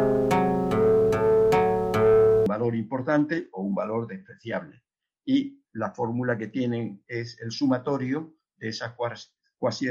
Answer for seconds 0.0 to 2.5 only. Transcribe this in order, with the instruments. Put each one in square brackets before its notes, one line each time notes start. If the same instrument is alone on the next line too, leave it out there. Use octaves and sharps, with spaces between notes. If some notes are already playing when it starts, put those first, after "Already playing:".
Already playing: [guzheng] C3 G#3
F#3
A2
A2
F#3
A2